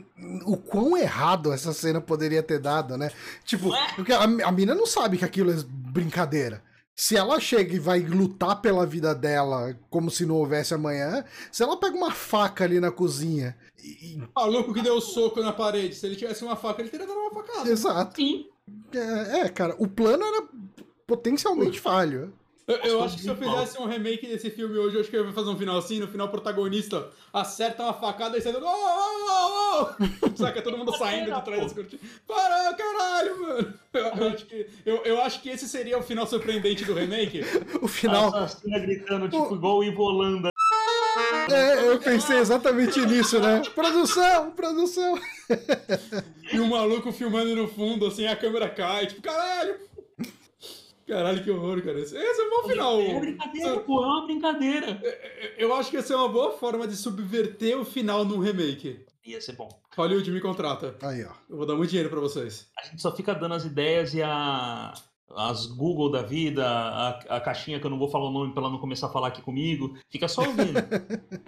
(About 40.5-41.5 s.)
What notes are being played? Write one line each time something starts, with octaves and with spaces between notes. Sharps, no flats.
E6
A4
A#4
A4
A#3
D#4